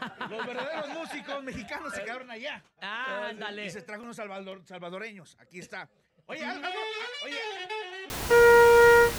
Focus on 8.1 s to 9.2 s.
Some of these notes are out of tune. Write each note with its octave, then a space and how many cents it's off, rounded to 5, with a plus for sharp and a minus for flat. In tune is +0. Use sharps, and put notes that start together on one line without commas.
A#4 +20